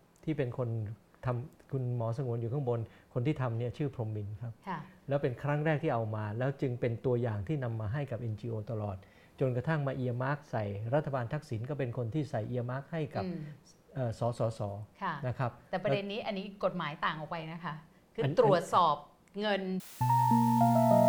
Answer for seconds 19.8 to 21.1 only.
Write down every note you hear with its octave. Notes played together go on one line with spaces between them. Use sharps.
B2 A5
A#5
A5
A#3 A#5
B2 F5
E5
F#3 D#5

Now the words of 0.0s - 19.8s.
ที่เป็นคนทำคุณหมอสงวนอยู่ข้างบน คนที่ทำเนี่ยชื่อพรหมินทร์ครับค่ะแล้วเป็นครั้งแรกที่เอามา แล้วจึงเป็นตัวอย่างที่นำมาให้กับ NGO ตลอด จนกระทั่งมา earmark ใส่ รัฐบาลทักษิณก็เป็นคนที่ใส่ earmark ให้กับอืม เอ่อสสสค่ะนะครับ แต่ประเด็นนี้อันนี้กฎหมายต่างออกไปนะคะคืออนอันตรวจสอบเงิน